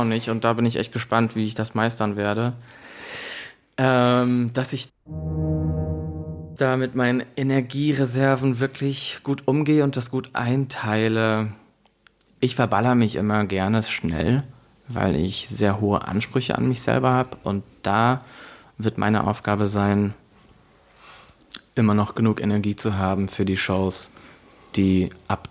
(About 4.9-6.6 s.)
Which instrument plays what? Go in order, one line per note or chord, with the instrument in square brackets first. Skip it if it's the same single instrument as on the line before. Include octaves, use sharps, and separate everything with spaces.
[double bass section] F#1 E2 D#3